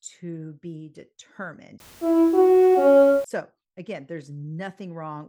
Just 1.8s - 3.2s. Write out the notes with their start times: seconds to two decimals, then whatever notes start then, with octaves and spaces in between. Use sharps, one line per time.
2.02 E4
2.34 F#4
2.77 C#4